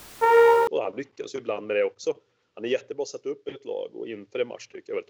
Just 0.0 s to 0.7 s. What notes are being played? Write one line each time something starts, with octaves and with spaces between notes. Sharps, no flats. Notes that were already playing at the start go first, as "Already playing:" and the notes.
A#4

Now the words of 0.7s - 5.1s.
Och han lyckas ju ibland med det också. Han är jättebra att sätta upp ett lag och inför en match tycker jag väldigt